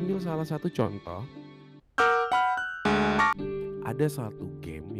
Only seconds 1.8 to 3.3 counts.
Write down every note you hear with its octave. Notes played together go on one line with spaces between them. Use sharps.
A#4 F#5 D6 E6 F6 G6
F#5 B5 F6
F#6
D2 G#3
A5 C#6 D6 F6 A#6